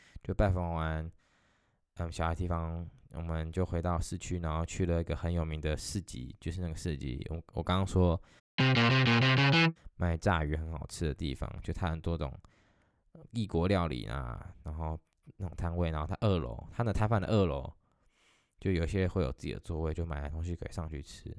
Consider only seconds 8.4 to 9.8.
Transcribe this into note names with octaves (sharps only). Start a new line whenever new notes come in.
C3
A#2
C3
A#2
C3
C#3
E3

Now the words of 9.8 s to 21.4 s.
卖炸鱼很好吃的地方，就它很多种异国料理啊，然后。那种摊位，然后它二楼，它的摊贩的二楼，就有些会有自己的座位，就买来东西可以上去吃。